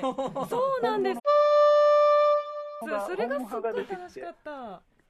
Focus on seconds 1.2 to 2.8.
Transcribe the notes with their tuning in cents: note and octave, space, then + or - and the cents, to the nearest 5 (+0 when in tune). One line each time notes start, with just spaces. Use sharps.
D5 +10